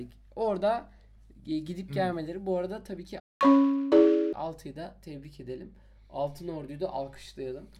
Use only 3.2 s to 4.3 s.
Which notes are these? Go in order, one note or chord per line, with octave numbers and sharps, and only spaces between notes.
C#4 C#5 C#6
E4 G#4 D5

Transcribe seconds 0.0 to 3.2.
Lig. Orada e, gidip gelmeleri. Bu arada tabii ki